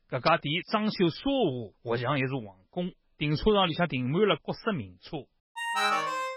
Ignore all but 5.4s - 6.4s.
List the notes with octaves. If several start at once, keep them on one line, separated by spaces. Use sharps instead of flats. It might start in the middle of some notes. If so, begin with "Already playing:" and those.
A#5
G#3 G5 E6
D#3 C#5 D5
C5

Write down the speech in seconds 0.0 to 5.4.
搿家店装修奢华，活像一座皇宫，停车场里向停满了各式名车。